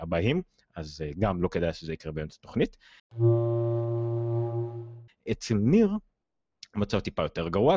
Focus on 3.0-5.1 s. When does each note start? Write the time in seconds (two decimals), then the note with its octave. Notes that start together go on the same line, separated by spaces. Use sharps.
3.14 A#2